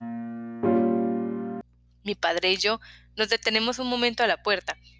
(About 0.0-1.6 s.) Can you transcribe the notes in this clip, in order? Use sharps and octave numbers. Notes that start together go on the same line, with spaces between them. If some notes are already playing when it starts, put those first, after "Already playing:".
Already playing: A#2
A#2 G3 C#4 F4